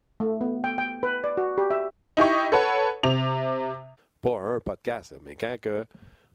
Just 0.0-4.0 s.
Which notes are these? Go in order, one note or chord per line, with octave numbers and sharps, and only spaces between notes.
A3
B3
G5
G5
B4
D5
F#4
G4
E5
D#4 E4 G4 C#6
A4 B4 C#5 F#5
C3 F7